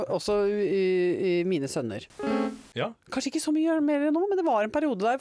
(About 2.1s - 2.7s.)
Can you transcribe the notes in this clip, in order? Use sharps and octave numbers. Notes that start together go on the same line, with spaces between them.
A3 C4 C#4 G#4